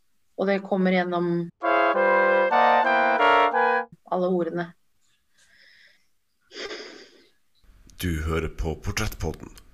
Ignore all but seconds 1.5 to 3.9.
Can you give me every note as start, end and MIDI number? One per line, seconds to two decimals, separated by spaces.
1.63 1.93 64
1.63 1.93 68
1.63 1.93 72
1.63 1.93 73
1.63 1.93 77
1.63 1.93 85
1.94 2.46 55
1.94 2.46 65
1.94 2.46 71
1.94 2.46 72
2.50 2.79 58
2.50 2.79 72
2.50 2.79 74
2.50 2.79 75
2.50 2.79 78
2.50 2.79 81
2.84 3.17 58
2.84 3.17 59
2.84 3.17 64
2.84 3.17 71
2.84 3.17 72
2.84 3.17 79
3.18 3.47 62
3.18 3.47 69
3.18 3.47 70
3.18 3.47 73
3.18 3.47 76
3.18 3.47 77
3.52 3.79 58
3.52 3.79 70
3.52 3.79 71
3.52 3.79 79
3.52 3.79 80